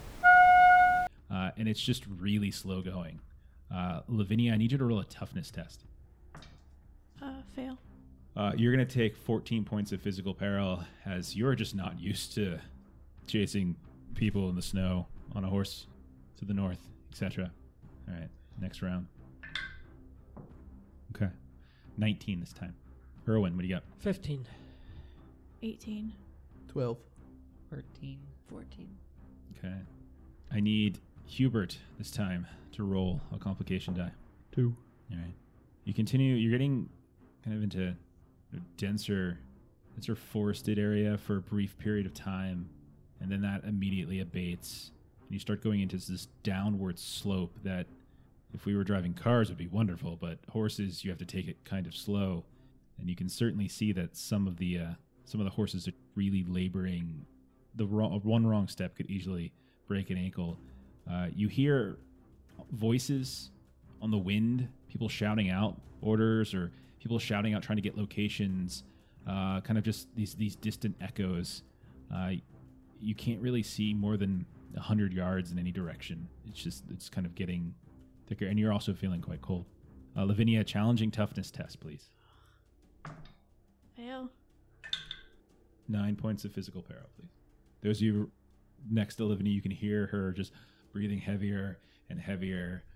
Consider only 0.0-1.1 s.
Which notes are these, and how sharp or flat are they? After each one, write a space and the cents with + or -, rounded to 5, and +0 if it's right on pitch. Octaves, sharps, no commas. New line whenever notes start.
F#5 -35